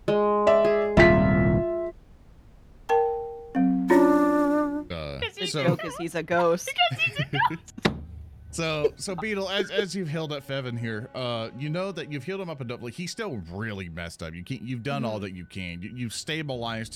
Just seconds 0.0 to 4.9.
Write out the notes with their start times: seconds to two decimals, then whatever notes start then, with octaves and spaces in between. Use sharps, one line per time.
0.08 G#3
0.47 D5 E5
0.65 G#4
0.97 D#1 C2 G#2 F4 E5 B6
2.89 A#4 G5 A5
3.55 F#3 C4
3.90 C#4 D4 E4 F4 C#5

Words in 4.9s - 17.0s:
uh, Because he's The so joke is he's a ghost. so so Beetle, as as you've healed up Fevin here, uh, you know that you've healed him up enough. Like he's still really messed up. You can't. You've done all that you can. You, you've stabilized